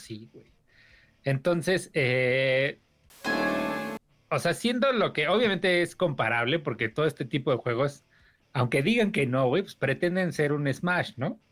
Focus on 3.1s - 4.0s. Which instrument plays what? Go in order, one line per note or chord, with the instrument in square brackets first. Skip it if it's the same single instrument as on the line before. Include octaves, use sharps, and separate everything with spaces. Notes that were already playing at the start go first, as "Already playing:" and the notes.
[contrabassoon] D#1 [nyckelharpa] A3 D4 [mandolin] C5 G#5 [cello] C#5